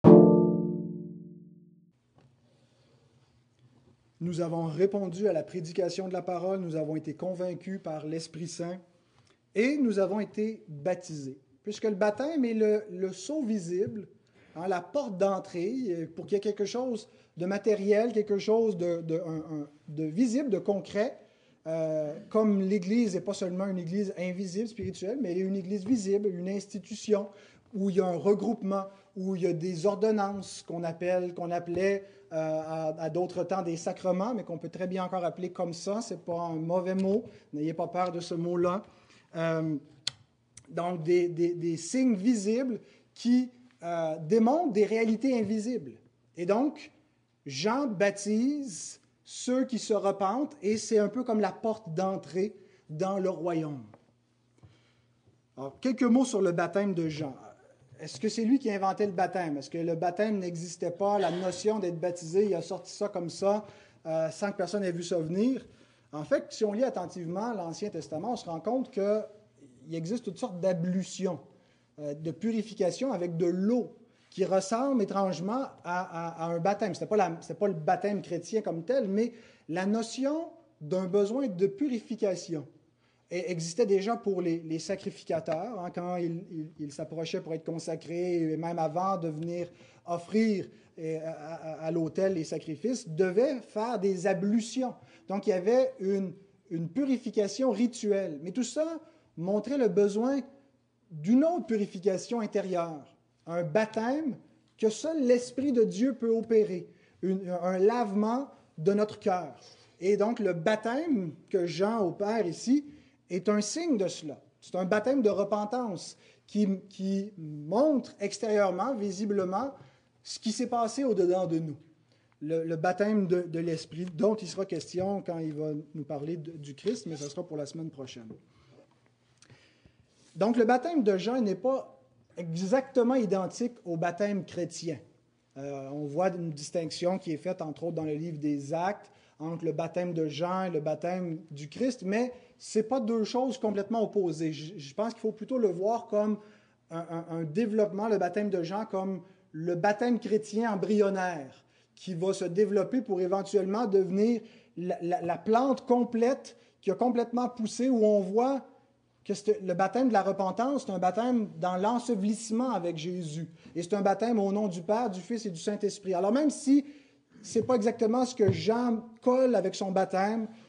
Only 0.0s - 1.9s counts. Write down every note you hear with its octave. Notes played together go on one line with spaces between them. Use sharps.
D#3 F3 A3 D4